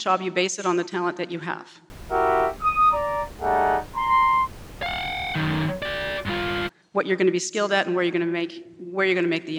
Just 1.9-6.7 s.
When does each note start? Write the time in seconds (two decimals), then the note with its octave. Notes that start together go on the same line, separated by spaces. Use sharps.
2.11 E4 F#4 G4 A#4 E5
2.62 D#6
2.92 D5 A#5
3.41 G3 A3 D#4 G#4 F#5
3.96 A#5 C6
4.83 F5 F#5
5.35 F#2 D#3
5.83 F#4 D5
6.26 G2 F4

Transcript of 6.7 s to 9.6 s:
what you're going to be skilled at and where you're going to make, where you're going to make the